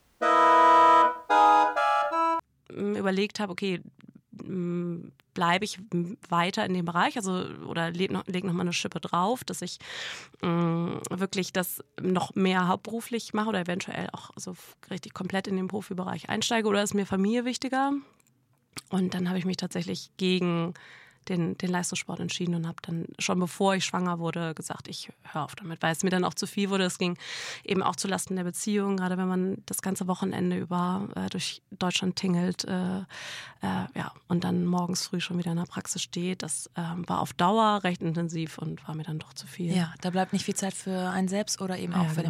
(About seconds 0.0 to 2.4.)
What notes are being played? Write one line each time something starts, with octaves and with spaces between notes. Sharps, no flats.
A#3 E4 B4 D#5 E5
D#4 G#4 B4 F5 G#5 D#6
D5 E5 F5 G#5
E4 E6